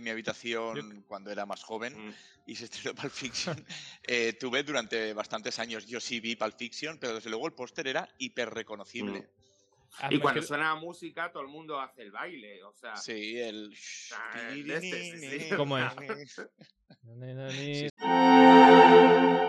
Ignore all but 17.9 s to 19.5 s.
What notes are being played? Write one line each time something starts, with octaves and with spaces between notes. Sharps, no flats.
F3 C4 A4 F#5 G5 A#5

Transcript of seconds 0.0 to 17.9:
mi habitación cuando era más joven Mm. y se estrenó Pulp Fiction. Eh, tuve durante bastantes años, yo sí vi Pulp Fiction, pero desde luego el póster era hiper reconocible. Ah, Y es cuando que- suena la música, todo el mundo hace el baile, o sea. Sí, el... Ah, el de este, sí, sí. ¿Cómo es? Sí,